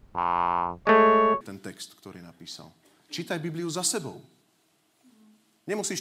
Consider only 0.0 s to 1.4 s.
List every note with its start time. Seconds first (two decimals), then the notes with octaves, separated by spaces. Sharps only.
0.15 F2
0.87 G#3 A3 C#5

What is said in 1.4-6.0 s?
ten text, ktorý napísal. Čítaj Bibliu za sebou. Nemusíš